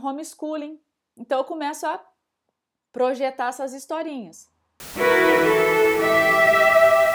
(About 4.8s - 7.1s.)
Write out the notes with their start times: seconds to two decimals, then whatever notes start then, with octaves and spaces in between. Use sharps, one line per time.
4.97 E4 F#4 A#4 B4
5.38 E3 A4
6.00 G4 E5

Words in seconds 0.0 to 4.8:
homeschooling. Então eu começo a projetar essas historinhas.